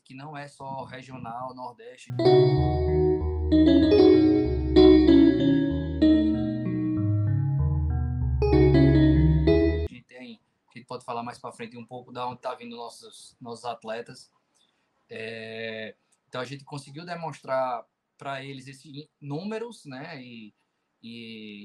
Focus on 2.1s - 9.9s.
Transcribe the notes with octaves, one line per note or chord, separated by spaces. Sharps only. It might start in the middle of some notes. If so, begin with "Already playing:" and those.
Already playing: B2
E4
C#3 D#4 F#4
D#2
D#3
D#2
E3 D#4
C#4 E4
F#2 D#4
G#4
D#4 F#4
B2
C#2
F#3 D#4 F#4
B2 C#4 E4
D#3 C#4
D#2
A3 D#4
B2
F#3
G#2
C#3
D#2
B2
C#2
G#4
C#3 D#4 F#4
C#4 E4
C#2
D#4
D#3
D#2 E4 G#4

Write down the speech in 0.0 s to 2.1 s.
que não é só regional, Nordeste,